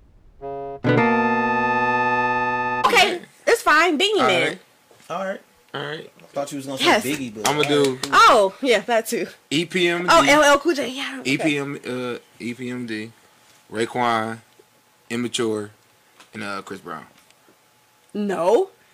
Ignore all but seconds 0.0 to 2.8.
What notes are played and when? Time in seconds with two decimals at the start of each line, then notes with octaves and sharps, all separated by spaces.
0.41 C#3
0.84 B2 D3 B3
0.97 B2 A#3 A5 D#6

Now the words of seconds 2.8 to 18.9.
Okay, it's fine. Beanie All Man. right. All right. All right. Thought you was gonna Yes. say Biggie, but I'm gonna do Oh yeah, that too. EPMD. Oh LL Cool J. Yeah. okay. EPM. Uh, EPMD. Raekwon, Immature, and uh Chris Brown. No,